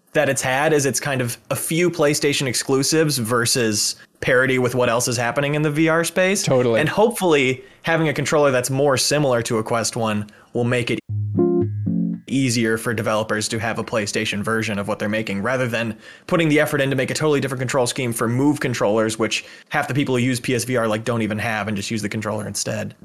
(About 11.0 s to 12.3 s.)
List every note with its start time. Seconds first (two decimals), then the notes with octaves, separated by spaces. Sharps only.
11.09 G#2
11.35 F3 G#3 C#4 F4
11.61 G#2
11.87 F3 A3 C#4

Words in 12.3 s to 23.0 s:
easier for developers to have a PlayStation version of what they're making rather than putting the effort in to make a totally different control scheme for Move controllers, which half the people who use PSVR like don't even have and just use the controller instead.